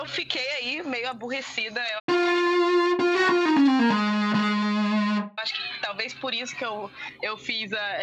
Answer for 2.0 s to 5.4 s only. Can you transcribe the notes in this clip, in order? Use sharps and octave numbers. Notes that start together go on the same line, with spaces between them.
F4
F4
F#4
F4
D#4
C#4
C4
A#3
G#3
G#3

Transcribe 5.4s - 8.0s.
acho que talvez por isso que eu, eu fiz a,